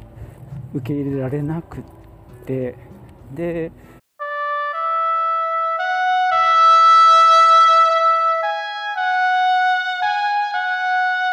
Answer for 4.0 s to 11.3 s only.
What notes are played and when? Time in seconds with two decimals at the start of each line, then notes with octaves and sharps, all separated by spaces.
4.20 D5
4.74 E5
5.79 F#5
6.32 E5
7.90 E5
8.43 G#5
8.96 F#5
10.02 G#5
10.54 F#5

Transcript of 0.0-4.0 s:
受け入れられなくってで